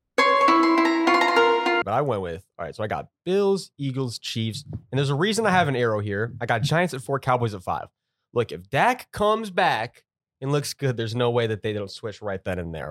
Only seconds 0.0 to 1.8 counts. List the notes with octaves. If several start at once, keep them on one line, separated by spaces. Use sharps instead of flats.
C#5 C6
C#6
E4
C6
E4
A#5
F4 C#6
C6
A#5
C6
A#4
F4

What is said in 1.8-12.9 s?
but I went with all right. So I got Bills, Eagles, Chiefs, and there's a reason I have an arrow here. I got Giants at four, Cowboys at five. Look, if Dak comes back and looks good, there's no way that they don't switch right then and there.